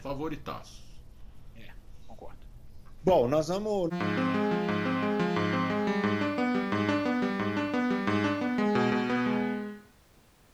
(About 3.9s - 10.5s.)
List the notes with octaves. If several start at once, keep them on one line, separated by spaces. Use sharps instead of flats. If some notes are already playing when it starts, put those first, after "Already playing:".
Already playing: F3
G#2
C4
G#3
F3
G#2
C4
G#3
F3
G#2
C4
G#3
G3
G#2
D4
B3
G3
G#2
D4
B3
G3
G#2
D4
B3
G3
G#2
D4
B3
G#3
B2
B2
B3
G#3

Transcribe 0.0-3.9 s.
favoritaços. É, concordo. Bom, nós vamos